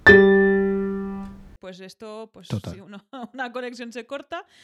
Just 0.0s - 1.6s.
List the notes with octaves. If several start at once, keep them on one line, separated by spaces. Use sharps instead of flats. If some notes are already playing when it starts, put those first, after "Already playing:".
G3 A6